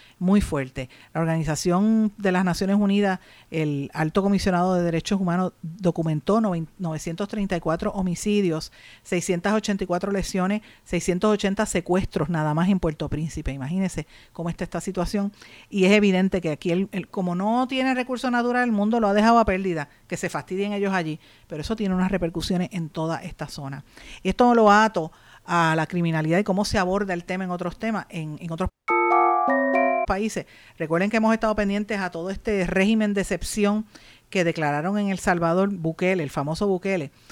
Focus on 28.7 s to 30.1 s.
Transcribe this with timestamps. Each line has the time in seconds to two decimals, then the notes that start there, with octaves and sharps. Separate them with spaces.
28.88 F4 A#4 A5 D#6 E6 C#7
29.11 F5 F#5 G#5 D6
29.48 C4 C#5 E5 B5 A#6
29.73 F#4 E5 F5 C6 D7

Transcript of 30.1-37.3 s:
países. Recuerden que hemos estado pendientes a todo este régimen de excepción que declararon en El Salvador Bukele, el famoso Bukele.